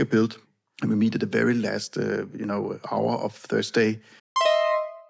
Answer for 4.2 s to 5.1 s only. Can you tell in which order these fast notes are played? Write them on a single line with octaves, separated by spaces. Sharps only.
C6 E5 D#5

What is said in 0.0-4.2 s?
a build, and we meet at the very last, uh, you know, hour of Thursday,